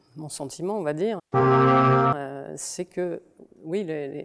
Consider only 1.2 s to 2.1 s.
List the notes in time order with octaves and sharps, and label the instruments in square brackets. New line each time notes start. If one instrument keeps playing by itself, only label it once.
[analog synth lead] C3 [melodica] A#3 C4 G4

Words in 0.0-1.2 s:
mon, sentiment, on va dire.